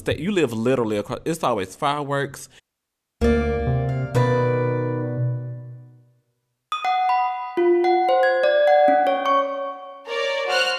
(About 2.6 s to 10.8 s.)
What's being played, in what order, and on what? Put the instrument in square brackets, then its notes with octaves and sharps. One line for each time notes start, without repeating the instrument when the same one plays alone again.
[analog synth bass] D2 [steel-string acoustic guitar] A#3 D5
[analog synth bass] C3
[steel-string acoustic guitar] F5
[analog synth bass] B2 [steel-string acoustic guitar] D#3 B4 D5
[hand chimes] D#6
F#5
B5
F4
F#5
C5
G#6
D5
F#5
C#4
C#5
C#6
[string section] A#4 C#5 D5
F#4 C5 F6 F#6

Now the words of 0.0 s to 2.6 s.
state. You live literally across. It's always fireworks.